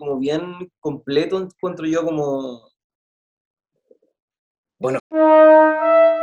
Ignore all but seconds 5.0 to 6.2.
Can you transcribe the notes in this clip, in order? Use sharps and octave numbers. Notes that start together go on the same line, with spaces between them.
D#4
E5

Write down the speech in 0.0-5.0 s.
como bien completo, encuentro yo como... Bueno,